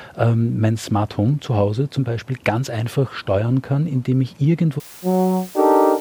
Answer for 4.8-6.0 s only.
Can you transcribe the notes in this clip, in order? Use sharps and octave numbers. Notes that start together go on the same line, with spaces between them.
F#3
D4 D#4 G4 A4 A#4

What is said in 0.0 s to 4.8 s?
ähm, mein Smart Home zu Hause zum Beispiel ganz einfach steuern kann, indem ich irgendwo